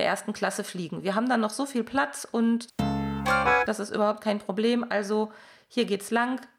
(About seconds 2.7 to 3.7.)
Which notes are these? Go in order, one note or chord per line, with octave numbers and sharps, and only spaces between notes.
C#2 A4
C#4 C5 D5 G5 F6
B4 F#5 G#5 E6 G#6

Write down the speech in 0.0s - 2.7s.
ersten Klasse fliegen. Wir haben dann noch so viel Platz und